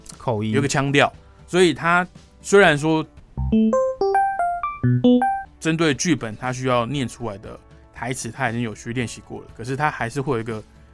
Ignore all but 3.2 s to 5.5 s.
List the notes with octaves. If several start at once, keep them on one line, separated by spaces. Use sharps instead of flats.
C2
A3
C5
G4
G5
F5
D6
B2
B3
G5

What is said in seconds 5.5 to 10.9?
针对剧本他需要念出来的台词他已经有去练习过了，可是他还是会有一个。